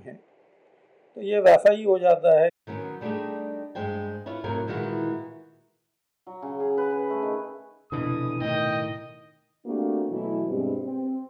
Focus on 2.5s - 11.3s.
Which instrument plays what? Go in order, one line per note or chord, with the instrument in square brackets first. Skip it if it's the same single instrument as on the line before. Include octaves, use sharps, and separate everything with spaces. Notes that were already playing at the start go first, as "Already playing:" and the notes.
[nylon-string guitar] D#3 F#3 B3 C#4
G3 A3 D4 D#4 G4 G#4
G2 G#3 C5 G5 G#5
E4 F4 B4 C#5
A2 C3 F#3 F#4 A#4 G#5
A#2 D#3 E3 G#3 E4 F#4
[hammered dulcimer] F#3
C#3
G#4
B4
B4
A3
D#3
[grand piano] F1 B2 [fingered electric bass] D3 E3 [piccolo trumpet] D#6
[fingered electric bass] A2 D#3 [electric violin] D#5 [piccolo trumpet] G5
[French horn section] A3 A#3 C4 D4 F#4 G4
B2 E3 F#3 A3 E4
G2 B2 G3 G#3 C4 G4
C4